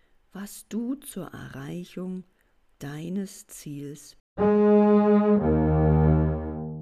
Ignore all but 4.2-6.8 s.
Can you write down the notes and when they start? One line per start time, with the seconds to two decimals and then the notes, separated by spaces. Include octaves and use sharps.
4.38 G#3
5.40 D#2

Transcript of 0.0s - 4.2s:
was du zur Erreichung deines Ziels